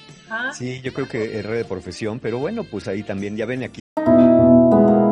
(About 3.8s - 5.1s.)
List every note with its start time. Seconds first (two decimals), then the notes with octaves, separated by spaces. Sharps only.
3.97 D#4
4.06 B2 E4
4.39 B2
4.71 G#3 B3
4.88 A#3